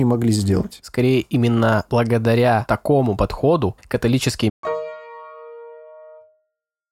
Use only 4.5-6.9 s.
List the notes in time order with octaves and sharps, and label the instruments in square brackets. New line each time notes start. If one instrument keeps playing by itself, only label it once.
[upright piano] A#4 D#5 C#6